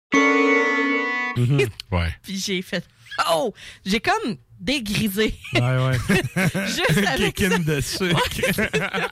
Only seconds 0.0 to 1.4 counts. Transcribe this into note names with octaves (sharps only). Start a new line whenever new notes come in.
B3 C#4 D4 A4 A#4 C#6 C#7